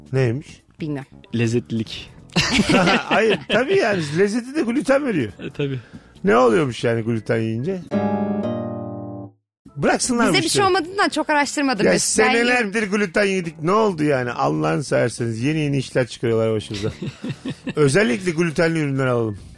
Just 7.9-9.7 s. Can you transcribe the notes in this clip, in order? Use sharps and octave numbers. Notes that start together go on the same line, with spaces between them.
D2 G#2 G3 G#3
G2 A#2 D#5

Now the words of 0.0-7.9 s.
Neymiş? Bilmiyorum. Lezzetlilik. Hayır tabii yani lezzeti de gluten veriyor. E, tabii. Ne oluyormuş yani gluten yiyince?